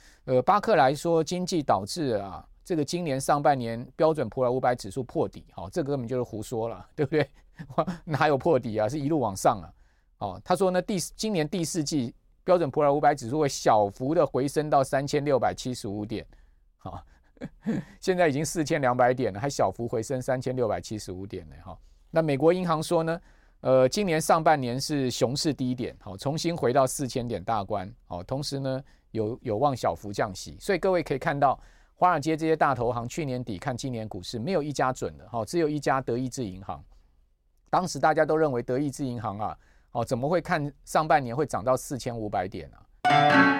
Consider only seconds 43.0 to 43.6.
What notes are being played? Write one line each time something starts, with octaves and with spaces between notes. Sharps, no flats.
F#5
D3 F5
F#3 A3 C#4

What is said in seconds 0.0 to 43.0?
呃，巴克莱说经济导致啊，这个今年上半年标准普尔五百指数破底，好，这个根本就是胡说了，对不对？哪有破底啊？是一路往上啊。哦，他说呢，第今年第四季标准普尔五百指数会小幅的回升到三千六百七十五点，好。现在已经四千两百点了，还小幅回升三千六百七十五点呢。哈，那美国银行说呢，呃，今年上半年是熊市低点，好，重新回到四千点大关，好，同时呢，有有望小幅降息。所以各位可以看到，华尔街这些大投行去年底看今年股市，没有一家准的，哈，只有一家德意志银行。当时大家都认为德意志银行啊，哦，怎么会看上半年会涨到四千五百点呢？